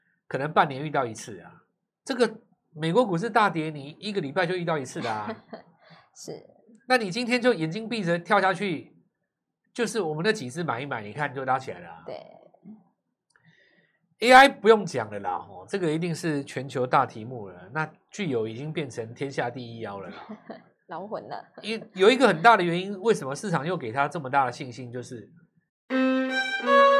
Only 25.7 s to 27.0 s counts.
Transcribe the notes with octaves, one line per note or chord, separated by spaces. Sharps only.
C4
G5
B3 C#5